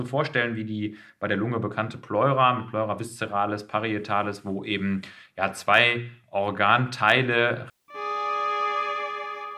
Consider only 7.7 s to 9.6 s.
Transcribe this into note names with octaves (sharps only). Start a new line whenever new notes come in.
G#4 D5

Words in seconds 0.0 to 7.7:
vorstellen wie die bei der Lunge bekannte Pleura mit Pleura visceralis, parietalis, wo eben ja, zwei Organteile